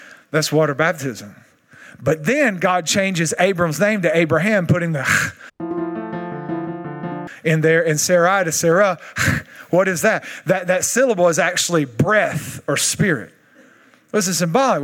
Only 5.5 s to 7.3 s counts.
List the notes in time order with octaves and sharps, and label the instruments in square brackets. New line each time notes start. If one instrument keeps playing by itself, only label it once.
[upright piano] F3 [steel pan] E4
[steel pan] F4
[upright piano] F3 [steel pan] E4
[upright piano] A3
F3
D3
[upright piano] F3 [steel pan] E4
[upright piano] F3
D3
F3
[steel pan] D4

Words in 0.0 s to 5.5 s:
that's water baptism. But then God changes Abram's name to Abraham, putting the